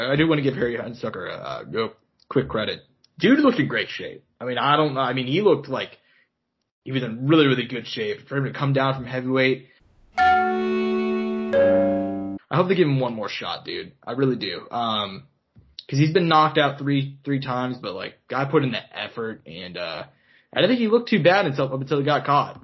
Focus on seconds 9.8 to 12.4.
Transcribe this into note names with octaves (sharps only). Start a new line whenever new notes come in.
A3 F#4 F#5 F6 A6
G2 A#4 C#5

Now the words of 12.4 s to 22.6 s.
I hope they give him one more shot, dude. I really do. Um, cause he's been knocked out three, three times, but like, guy put in the effort and, uh, I don't think he looked too bad until, up until he got caught.